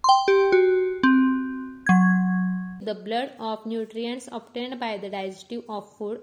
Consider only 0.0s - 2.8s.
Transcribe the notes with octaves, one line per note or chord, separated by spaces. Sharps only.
G5 C6
G4
F#4
C4
F#3 G#6